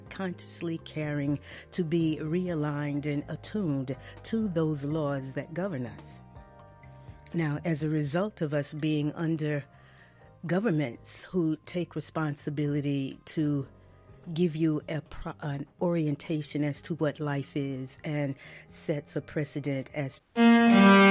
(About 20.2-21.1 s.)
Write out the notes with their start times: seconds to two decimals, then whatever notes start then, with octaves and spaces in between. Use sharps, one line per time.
20.36 A#3
20.70 G3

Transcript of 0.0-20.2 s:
consciously caring to be realigned and attuned to those laws that govern us. Now, as a result of us being under governments who take responsibility to give you a, an orientation as to what life is and sets a precedent as